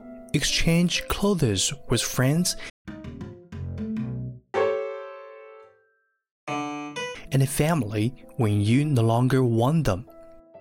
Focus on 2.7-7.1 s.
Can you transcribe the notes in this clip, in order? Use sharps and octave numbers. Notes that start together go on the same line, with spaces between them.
D#4
D#1
F3
F1
A3
B1
G4 A4 C5 C#5
D3
B4